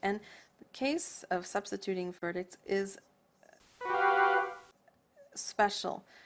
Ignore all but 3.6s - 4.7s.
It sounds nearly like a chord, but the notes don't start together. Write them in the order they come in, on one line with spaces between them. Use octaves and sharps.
B4 F#4 G4 F5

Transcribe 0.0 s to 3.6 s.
And the case of substituting verdicts is